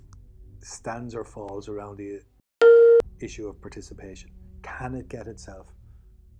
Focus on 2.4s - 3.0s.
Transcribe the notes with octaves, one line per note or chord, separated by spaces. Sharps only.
A#4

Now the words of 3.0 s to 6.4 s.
issue of participation. Can it get itself